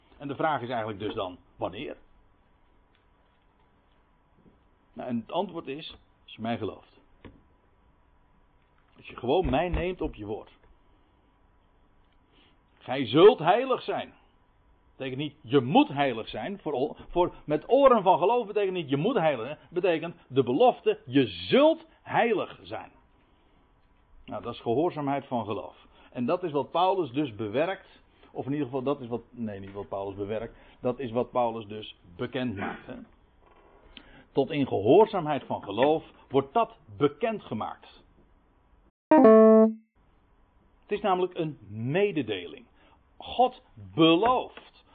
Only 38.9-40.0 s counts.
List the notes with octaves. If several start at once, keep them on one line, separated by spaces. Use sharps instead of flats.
D#4
C4
A3